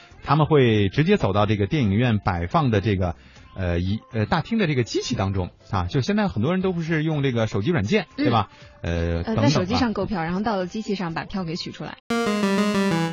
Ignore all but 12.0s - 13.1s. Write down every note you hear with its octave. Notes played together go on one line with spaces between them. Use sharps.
A#3
G#3
G3
G#3
G3
E3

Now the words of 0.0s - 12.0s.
他们会直接走到这个电影院摆放的这个。呃，一呃大厅的这个机器当中啊，就现在很多人都不是用这个手机软件，对吧？呃，在手机上购票，然后到了机器上把票给取出来。